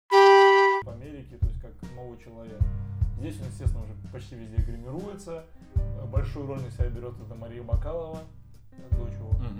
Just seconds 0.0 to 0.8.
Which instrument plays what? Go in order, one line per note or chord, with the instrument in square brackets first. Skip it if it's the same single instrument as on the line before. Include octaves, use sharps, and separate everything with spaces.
[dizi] G4 [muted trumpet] B5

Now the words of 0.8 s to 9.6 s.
по Америке, то есть как новый человек. Здесь он, естественно, уже почти везде гримируется. Большую роль на себя берет это Мария Бакалова, э, дочь его